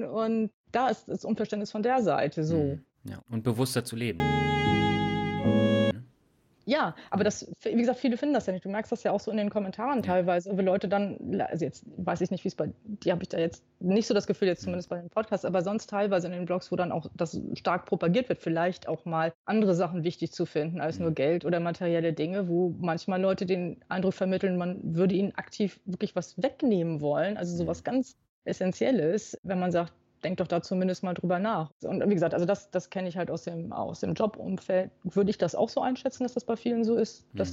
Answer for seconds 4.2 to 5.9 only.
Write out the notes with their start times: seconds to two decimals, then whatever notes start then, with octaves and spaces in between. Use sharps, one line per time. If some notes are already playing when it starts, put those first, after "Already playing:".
Already playing: E2 D3 A3 G#4
4.66 G#1 G#2 E3
5.44 A2 G#3 B3 C#5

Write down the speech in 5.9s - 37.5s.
Ne? Ja, aber das, wie gesagt, viele finden das ja nicht. Du merkst das ja auch so in den Kommentaren teilweise, wie Leute dann, also jetzt weiß ich nicht, wie es bei, die habe ich da jetzt nicht so das Gefühl, jetzt zumindest bei den Podcasts, aber sonst teilweise in den Blogs, wo dann auch das stark propagiert wird, vielleicht auch mal andere Sachen wichtig zu finden als nur Geld oder materielle Dinge, wo manchmal Leute den Eindruck vermitteln, man würde ihnen aktiv wirklich was wegnehmen wollen, also sowas ganz Essentielles, wenn man sagt, denk doch da zumindest mal drüber nach. Und wie gesagt, also das, das kenne ich halt aus dem, aus dem Jobumfeld. Würde ich das auch so einschätzen, dass das bei vielen so ist, dass mhm.